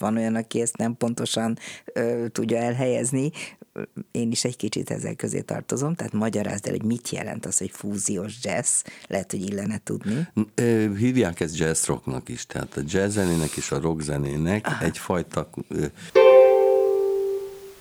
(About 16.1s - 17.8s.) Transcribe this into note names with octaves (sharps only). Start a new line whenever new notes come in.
G4 A4 C5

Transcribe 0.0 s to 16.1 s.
van olyan, aki ezt nem pontosan ö, tudja elhelyezni. Én is egy kicsit ezzel közé tartozom, tehát magyarázd el, hogy mit jelent az, hogy fúziós jazz, lehet, hogy illene tudni. Hívják ezt jazz rocknak is, tehát a jazz zenének és a rock zenének Aha. egyfajta